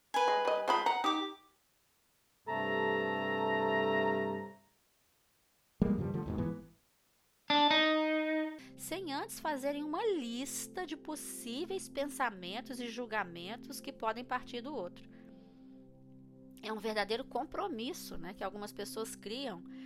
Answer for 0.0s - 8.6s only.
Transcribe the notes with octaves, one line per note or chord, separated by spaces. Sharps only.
B4 G#5
G#3
G3 D#5
F3 G#3 F4 C5 B5
F#5 A#5
D#4 G4 D6
G2 C3 A3 A4 A#5
F3 G3 G#3 A#3
G2 C#3 F3 G3
D3 F3 A3
D#2 G#2 B2
G1 G#2 E3 B3
D4
D#4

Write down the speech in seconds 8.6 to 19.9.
sem antes fazerem uma lista de possíveis pensamentos e julgamentos que podem partir do outro. É um verdadeiro compromisso né, que algumas pessoas criam